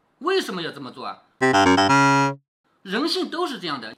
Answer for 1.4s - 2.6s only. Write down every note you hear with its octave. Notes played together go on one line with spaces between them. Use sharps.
C3
G2
F#2
G2
C#3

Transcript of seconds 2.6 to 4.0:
人性都是这样的。